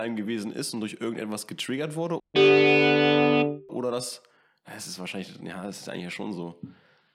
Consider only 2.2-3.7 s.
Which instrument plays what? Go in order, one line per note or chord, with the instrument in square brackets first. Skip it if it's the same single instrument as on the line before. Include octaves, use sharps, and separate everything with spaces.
[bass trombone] D3 [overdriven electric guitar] B3 [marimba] G4